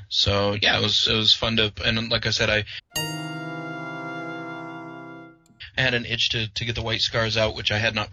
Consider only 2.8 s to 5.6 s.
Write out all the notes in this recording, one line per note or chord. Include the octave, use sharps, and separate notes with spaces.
C3 D#3 E3 F5 A#5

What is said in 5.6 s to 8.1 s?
I had an itch to to get the white scars out, which I had not